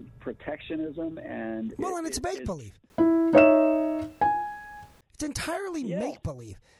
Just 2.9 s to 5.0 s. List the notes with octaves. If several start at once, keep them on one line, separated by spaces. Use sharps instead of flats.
E4
D#4 C#5 E5 E7
G#5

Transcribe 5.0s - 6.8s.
It's entirely Yeah. make believe.